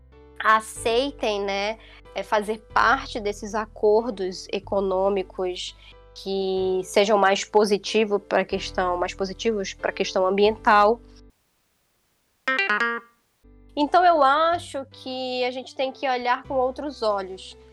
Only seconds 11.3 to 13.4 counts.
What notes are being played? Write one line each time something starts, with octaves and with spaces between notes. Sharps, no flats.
C4
G4
G#3
A#3